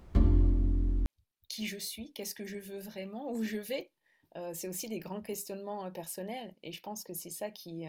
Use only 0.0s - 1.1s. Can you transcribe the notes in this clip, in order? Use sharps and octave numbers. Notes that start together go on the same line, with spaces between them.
F1 D4